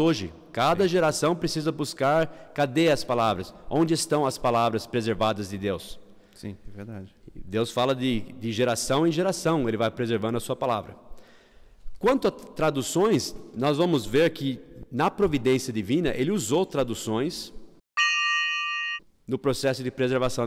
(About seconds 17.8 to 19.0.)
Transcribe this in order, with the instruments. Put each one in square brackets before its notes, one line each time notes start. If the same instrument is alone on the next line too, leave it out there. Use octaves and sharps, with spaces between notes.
[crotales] D6 A#6 D#7 F7 F#7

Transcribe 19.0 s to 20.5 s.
no processo de preservação